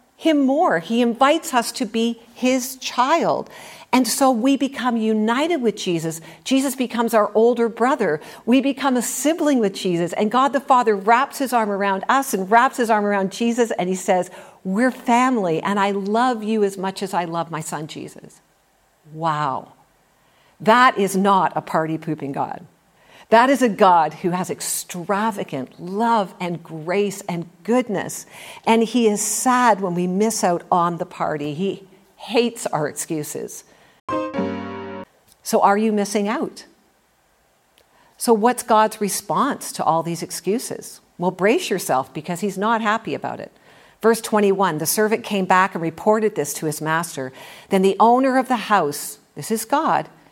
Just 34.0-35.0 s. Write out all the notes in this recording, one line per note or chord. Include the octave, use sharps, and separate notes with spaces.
D#4 C5 C6
G2 A#3 C#4